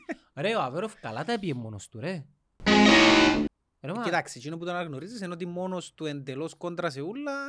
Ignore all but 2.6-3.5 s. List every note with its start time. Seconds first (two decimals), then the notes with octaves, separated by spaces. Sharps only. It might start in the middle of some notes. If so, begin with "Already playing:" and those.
2.67 F2 G#3
2.86 A2 D#4 C#5 D#5
3.33 D2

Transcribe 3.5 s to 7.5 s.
Ρε, μα, Κοιτάξτε, εκείνο που τον αναγνωρίζεις είναι ότι μόνος του εντελώς κόντρα σε ούλα,